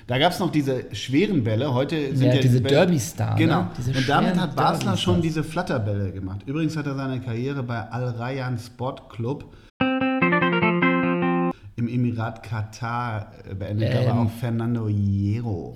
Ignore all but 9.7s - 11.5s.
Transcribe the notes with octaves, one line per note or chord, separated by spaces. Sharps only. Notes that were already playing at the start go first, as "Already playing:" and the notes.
C4
C4
F3 C4 C5
D4 D5
F3 C4 C5
A#3 A#4
F3 A3 A4
F3 C4 C5
F3
C4